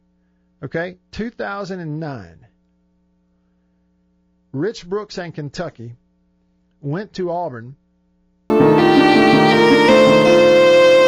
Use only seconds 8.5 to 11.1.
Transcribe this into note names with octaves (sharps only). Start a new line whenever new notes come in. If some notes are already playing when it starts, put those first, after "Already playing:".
Already playing: A3 D4 F4 A4
D#3
F4 G4
D4
A3
D#3
F4 A#4
D4
A3 C5
D#3
F4 C5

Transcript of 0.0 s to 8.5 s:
Okay, 2009. Rich Brooks and Kentucky went to Auburn